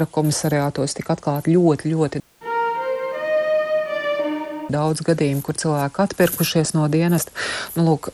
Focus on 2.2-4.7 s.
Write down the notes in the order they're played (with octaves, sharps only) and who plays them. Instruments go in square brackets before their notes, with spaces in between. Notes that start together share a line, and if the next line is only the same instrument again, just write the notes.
[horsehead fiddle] A#4
C5
D#5
D5
D#4